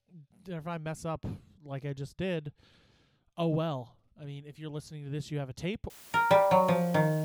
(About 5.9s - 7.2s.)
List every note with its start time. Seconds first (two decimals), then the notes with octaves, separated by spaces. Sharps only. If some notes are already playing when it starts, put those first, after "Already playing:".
6.14 A#4
6.31 G3
6.51 F#3
6.68 F3
6.94 D#3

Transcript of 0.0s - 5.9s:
if I mess up like I just did, oh well. I mean, if you're listening to this, you have a tape